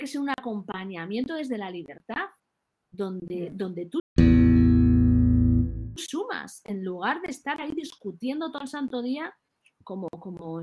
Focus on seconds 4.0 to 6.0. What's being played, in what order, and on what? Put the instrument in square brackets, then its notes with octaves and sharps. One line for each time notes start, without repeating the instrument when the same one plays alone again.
[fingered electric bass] A1 E2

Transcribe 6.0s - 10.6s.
sumas, en lugar de estar ahí discutiendo todo el santo día, como, como,